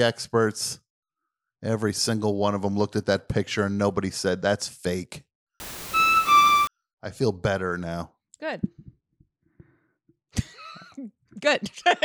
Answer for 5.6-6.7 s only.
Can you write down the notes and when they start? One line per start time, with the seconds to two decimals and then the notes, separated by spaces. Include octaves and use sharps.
5.94 E6
6.27 D6